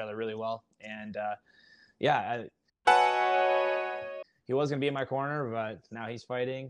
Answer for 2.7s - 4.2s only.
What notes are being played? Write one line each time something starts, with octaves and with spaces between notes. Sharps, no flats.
F#4 B4 C#5 D#5 F#5 G#5 A5 E6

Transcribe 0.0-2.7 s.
other really well. And uh, yeah, I,